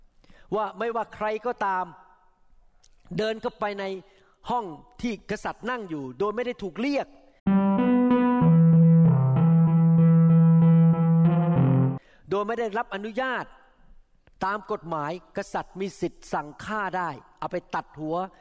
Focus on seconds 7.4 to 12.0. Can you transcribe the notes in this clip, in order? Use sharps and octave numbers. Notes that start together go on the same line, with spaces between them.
G3
B3
B3
E3
E3
C3
E3
E3
E3
E3
E3
E3
F3
C3